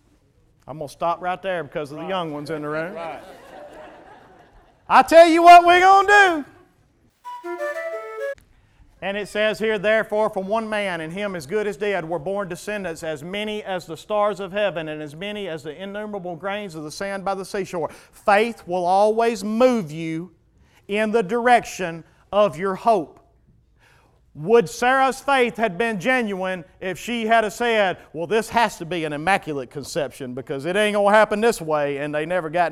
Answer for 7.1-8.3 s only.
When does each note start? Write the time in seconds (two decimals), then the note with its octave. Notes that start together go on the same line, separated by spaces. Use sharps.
7.25 B5
7.44 F4
7.58 D5
7.75 E5
7.92 A4
8.20 C#5